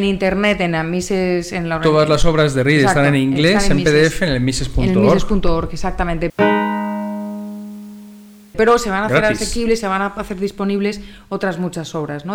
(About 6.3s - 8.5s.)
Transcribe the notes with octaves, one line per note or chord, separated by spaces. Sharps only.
G#3 D#4 B4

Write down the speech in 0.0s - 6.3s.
en internet en la Mises, en la Todas las obras de Reed Exacto, están en inglés, están en, Mises. PDF, en el mises.org. En el mises.org, exactamente.